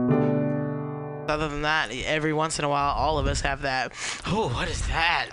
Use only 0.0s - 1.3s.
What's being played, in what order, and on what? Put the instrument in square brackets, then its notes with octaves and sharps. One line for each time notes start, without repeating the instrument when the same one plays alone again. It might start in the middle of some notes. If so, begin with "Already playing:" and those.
Already playing: [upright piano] B2
[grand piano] D3 A3 D4 G4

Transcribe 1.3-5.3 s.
Other than that, every once in a while, all of us have that. Oh, what is that?